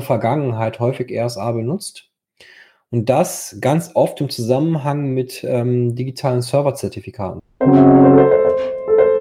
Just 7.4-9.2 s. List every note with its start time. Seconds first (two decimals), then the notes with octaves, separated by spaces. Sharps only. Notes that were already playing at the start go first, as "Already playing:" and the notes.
7.61 C#3 F#3 C4 C5
7.76 E5
7.85 D#5
7.95 C#5
8.04 C5
8.11 A4
8.18 C5
8.31 C5
8.45 C5
8.88 A4
8.98 C5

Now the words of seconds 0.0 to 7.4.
Vergangenheit häufig RSA benutzt. Und das ganz oft im Zusammenhang mit ähm, digitalen Server-Zertifikaten